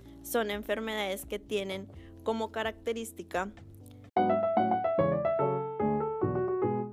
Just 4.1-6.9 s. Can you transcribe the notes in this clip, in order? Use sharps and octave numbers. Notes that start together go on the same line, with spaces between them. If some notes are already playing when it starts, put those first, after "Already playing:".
G#2 F#3 B3 D4 F#5
E5
E5
A2 F#3 C#4 F#5
F#5
E5
E2 C#3 E3 G#3 C#5
D5
E5
C#3 F#3 C#4 A4
D2 D3 A3 G#4
A4
E2 B2 F#3 F#4
F#4
F#4
B2 G#3 B3 G#4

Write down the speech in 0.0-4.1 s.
son enfermedades que tienen como característica